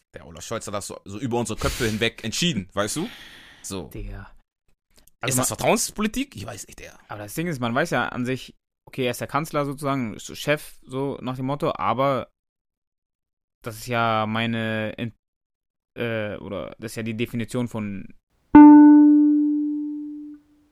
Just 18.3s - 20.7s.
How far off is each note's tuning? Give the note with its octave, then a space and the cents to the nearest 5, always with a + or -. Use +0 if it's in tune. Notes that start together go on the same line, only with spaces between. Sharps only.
D4 +20